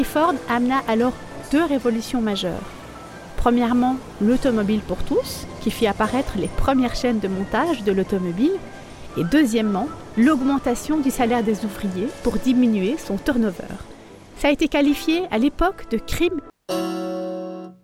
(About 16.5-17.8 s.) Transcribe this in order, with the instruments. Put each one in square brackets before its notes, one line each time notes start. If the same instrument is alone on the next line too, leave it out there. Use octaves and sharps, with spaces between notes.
[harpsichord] F#3 A3 E4 F4 C#5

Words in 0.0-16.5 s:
Ford amena alors deux révolutions majeures. Premièrement, l'automobile pour tous, qui fit apparaître les premières chaînes de montage de l'automobile. Et deuxièmement, l'augmentation du salaire des ouvriers pour diminuer son turnover. Ça a été qualifié à l'époque de crime